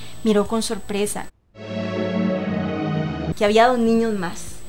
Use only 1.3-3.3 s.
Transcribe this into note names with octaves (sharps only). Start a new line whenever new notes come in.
G#2 F#3 A3 C#5 E5
F#2 D#3 G#3 D#5 F#5
D#2 C#3 E3